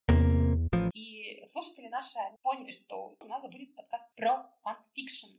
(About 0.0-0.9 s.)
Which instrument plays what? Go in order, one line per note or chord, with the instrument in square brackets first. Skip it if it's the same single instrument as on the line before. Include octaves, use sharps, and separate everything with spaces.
[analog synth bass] E2 [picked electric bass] C3 A#3
[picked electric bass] A1 F3